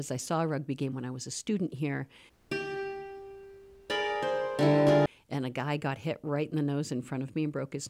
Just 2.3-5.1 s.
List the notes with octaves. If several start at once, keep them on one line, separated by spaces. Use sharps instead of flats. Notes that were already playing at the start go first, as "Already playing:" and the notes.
G4
G#4 A#4 D5 B5
C5
D3 G3 E4
D4 F4 G#4 A#4